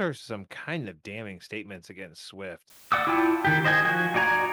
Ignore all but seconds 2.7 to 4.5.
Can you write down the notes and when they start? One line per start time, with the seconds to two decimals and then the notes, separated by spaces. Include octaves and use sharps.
2.92 D5 F#5 D6 E6
3.07 E4 F4 G5 A5
3.45 D#3 G4
3.64 C5 D#5 E5 G#5
3.85 F3 F#4 G#5
4.14 D#4 F#4 D5 G#5 A#5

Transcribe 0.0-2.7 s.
are some kind of damning statements against Swift,